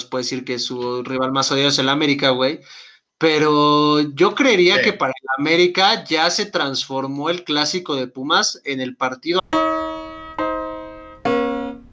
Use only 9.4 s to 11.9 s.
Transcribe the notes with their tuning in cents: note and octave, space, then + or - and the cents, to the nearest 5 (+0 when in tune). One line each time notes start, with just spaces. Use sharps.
D#4 +40 C#5 +0
D#4 +30 C5 +0
A#3 +40 C#4 -25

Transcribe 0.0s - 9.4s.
puede decir que su rival más odiado es el América, güey. Pero yo creería Sí. que para el América ya se transformó el clásico de Pumas en el partido